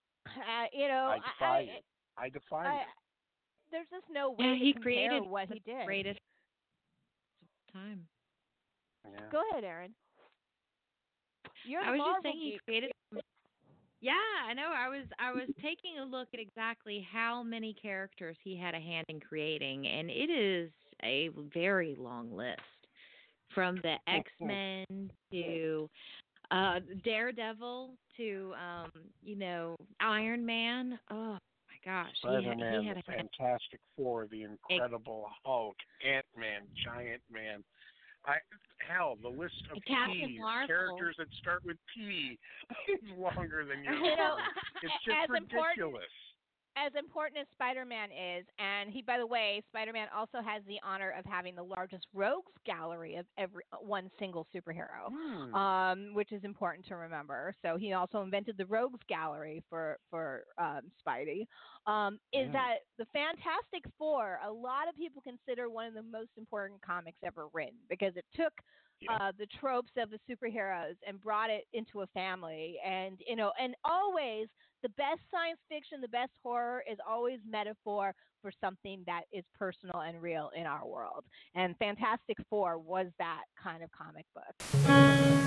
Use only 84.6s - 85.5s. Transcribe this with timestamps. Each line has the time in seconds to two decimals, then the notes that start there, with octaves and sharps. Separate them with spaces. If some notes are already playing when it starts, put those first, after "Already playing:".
84.74 C#3
84.85 D#3 C#4
84.96 C#3
85.08 D#3
85.18 C#3
85.30 D#3